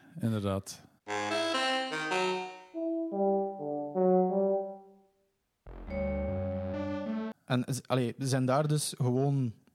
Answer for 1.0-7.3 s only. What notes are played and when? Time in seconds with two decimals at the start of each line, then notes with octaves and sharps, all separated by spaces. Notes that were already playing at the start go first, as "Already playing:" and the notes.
1.08 G#2
1.30 E4
1.54 C4
1.91 D#3
2.11 F#3
2.75 E4
3.12 G3
3.59 D3
3.95 F#3
4.30 G3
5.66 F1
5.87 D2 G3 C#5
6.28 F#2
6.74 D4
7.06 A3